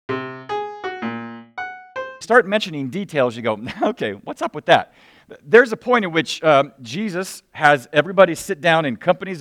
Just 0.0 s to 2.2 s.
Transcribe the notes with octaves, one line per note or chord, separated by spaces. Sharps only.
C3
G#4
F#4
A#2
F#5
C5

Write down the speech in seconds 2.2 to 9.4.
start mentioning details, you go, okay, what's up with that? There's a point at which um, Jesus has everybody sit down in companies